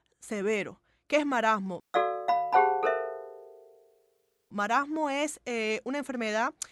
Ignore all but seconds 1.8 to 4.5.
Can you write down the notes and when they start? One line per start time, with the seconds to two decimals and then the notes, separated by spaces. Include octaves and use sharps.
1.94 F#4 A4 D5 F5 E6
2.28 F5 B5
2.53 G4 G#4 C5 F#5 A5 B5
2.83 A4 A#4 C5 E5